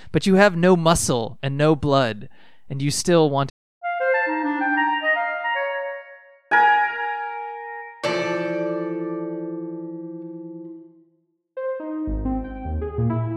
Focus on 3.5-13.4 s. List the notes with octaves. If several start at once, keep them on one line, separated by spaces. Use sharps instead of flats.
F5
C5
A5
D#4
D4
G5
A#5
D#5
F5
A#5
C#5
A#4 G#5
E3 F3 A4 D5
C5
D#4
G#1
C4
G5
D#2
G#4
A#2
E4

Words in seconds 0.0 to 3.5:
but you have no muscle and no blood, and you still want